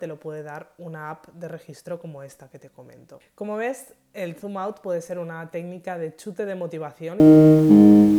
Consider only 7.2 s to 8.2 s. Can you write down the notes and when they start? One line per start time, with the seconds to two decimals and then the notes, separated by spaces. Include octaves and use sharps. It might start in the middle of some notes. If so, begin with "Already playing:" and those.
Already playing: D#3
7.70 G#2